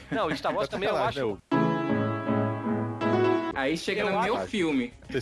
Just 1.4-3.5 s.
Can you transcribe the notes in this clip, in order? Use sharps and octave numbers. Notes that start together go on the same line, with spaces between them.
C#3 E3 A3 E4
A2 G#3 C#4
A2 G#3 C#4
A2 G#3 B3
A2 G#3 B3 E4
F#4
E4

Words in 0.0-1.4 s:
Não, Star Wars também eu acho.